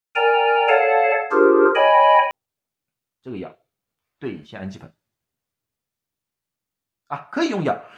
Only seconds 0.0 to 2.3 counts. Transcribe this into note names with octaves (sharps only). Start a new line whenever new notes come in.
A#4 D5 G5 G#5 A#5
A4 C#5 D5 F5 F#5 A5
D4 F4 G4 G#4 A#4 C5
C#5 D#5 G5 G#5 B5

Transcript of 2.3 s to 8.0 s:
这个药，对乙酰氨基酚啊，可以用药。